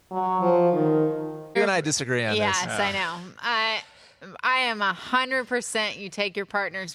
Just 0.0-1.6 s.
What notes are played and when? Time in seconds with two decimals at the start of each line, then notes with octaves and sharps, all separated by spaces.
0.12 F#3
0.41 F3
0.73 D#3